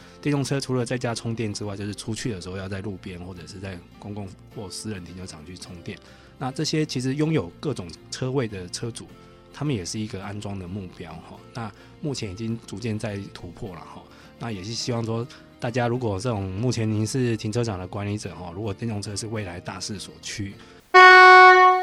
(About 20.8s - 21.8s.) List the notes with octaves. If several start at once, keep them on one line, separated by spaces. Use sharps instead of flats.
F#4